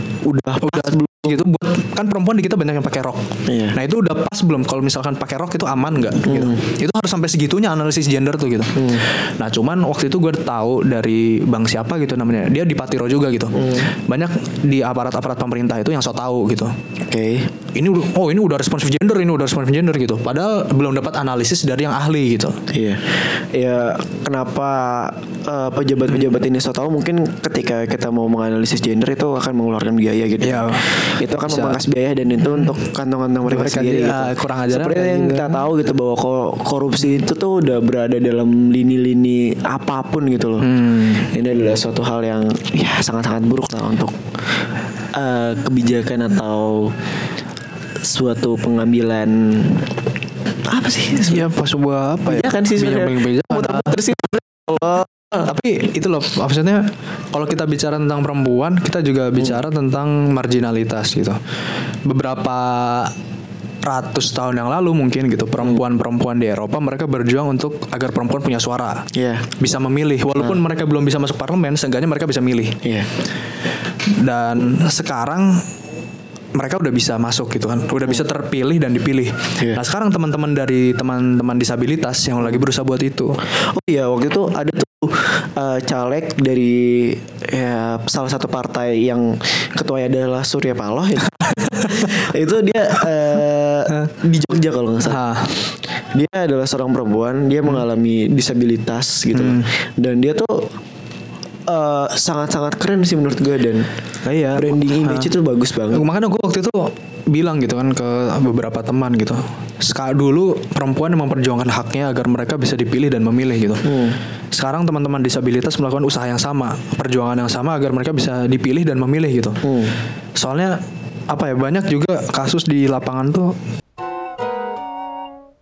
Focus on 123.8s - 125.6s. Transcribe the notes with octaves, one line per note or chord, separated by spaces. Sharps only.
E3 C4 F4 F#5 A5
G#3 A#3 B4 D#5 F#5 A#5
C#4 D5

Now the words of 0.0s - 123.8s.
udah udah gitu. Buat kan perempuan di kita banyak yang pakai rok. Iya. nah itu udah pas belum. Kalau misalkan pakai rok itu aman nggak? Gitu. Itu harus sampai segitunya analisis gender tuh gitu. Nah cuman waktu itu gue tahu dari bang siapa gitu namanya. Dia di Patiro juga gitu. Banyak di aparat-aparat pemerintah itu yang so tahu gitu. Oke. ini udah oh ini udah responsif gender ini udah responsif gender gitu. Padahal belum dapat analisis dari yang ahli gitu. Iya. Ya kenapa eh, pejabat-pejabat ini so tahu mungkin ketika kita mau menganalisis gender itu akan mengeluarkan biaya gitu. Iya. Itu akan Bisa. memangkas biaya dan itu untuk kantong-kantong mereka, Mereka sendiri gitu. kurang ajaran Seperti yang gitu. kita tahu gitu bahwa ko- korupsi itu tuh udah berada dalam lini-lini apa pun gitu loh. Hmm. Ini adalah suatu hal yang ya sangat-sangat buruk lah untuk eh, kebijakan atau suatu pengambilan apa sih? Iya pas sebuah apa ya Iya kan sih sebenarnya. Muter-muter sih. Allah. tapi itu loh maksudnya kalau kita bicara tentang perempuan kita juga bicara tentang marginalitas gitu beberapa ratus tahun yang lalu mungkin gitu perempuan-perempuan di Eropa mereka berjuang untuk agar perempuan punya suara Iya. bisa memilih walaupun mereka belum bisa masuk parlemen seenggaknya mereka bisa milih Iya. dan sekarang mereka udah bisa masuk gitu kan udah bisa terpilih dan dipilih Iya. nah sekarang teman-teman dari teman-teman disabilitas yang lagi berusaha buat itu Oh iya waktu itu ada tuh eh, caleg dari ya salah satu partai yang ketuanya adalah Surya Paloh ya. itu dia eh, di Jogja kalau nggak salah. Ah. Dia adalah seorang perempuan, dia mengalami disabilitas gitu. Dan dia tuh eh, sangat-sangat keren sih menurut gue dan Iya. branding image itu bagus banget. Makanya gue waktu itu bilang gitu kan ke beberapa teman gitu. Sekal dulu perempuan memperjuangkan haknya agar mereka bisa dipilih dan memilih gitu. Sekarang teman-teman disabilitas melakukan usaha yang sama, perjuangan yang sama agar mereka bisa dipilih dan memilih gitu. Soalnya apa ya banyak juga kasus di lapangan tuh